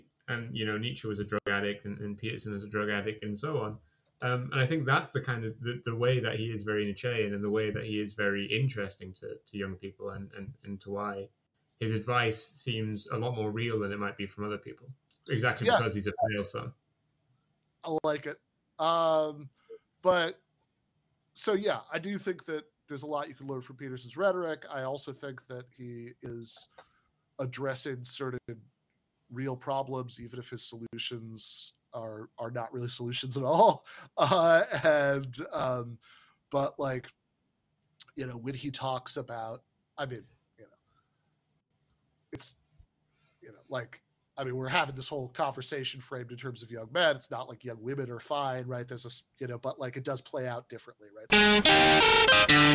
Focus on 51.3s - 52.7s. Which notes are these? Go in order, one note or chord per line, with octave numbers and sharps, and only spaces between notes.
G#3
D#4 G4
A4 A#4
C5 D#5
D3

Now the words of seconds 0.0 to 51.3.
and you know Nietzsche was a drug addict, and, and Peterson is a drug addict, and so on. Um, and I think that's the kind of the, the way that he is very Nietzschean, and the way that he is very interesting to, to young people, and, and and to why his advice seems a lot more real than it might be from other people. Exactly Yeah. because he's a pale son. I like it. Um, but so yeah, I do think that there's a lot you can learn from Peterson's rhetoric. I also think that he is addressing certain real problems, even if his solutions are are not really solutions at all. Uh, and um, but like, you know, when he talks about, I mean, you know, it's you know, like I mean, we're having this whole conversation framed in terms of young men. It's not like young women are fine, right? There's a, you know, but like it does play out differently, right?